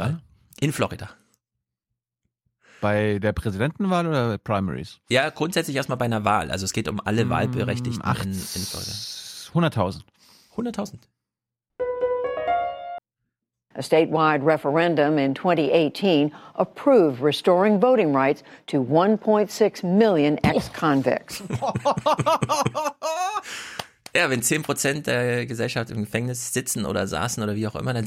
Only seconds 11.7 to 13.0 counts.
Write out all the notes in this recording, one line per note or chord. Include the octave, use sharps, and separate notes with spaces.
B4
B4
C#5
D#5
F5